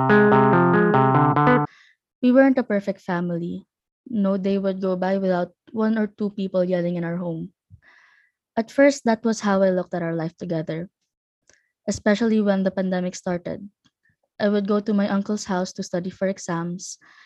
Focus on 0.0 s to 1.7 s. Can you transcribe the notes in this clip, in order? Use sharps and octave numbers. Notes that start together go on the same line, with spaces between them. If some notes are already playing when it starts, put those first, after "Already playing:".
Already playing: C3
G#3
C3
F3
G#3
C3
D3
D3
B3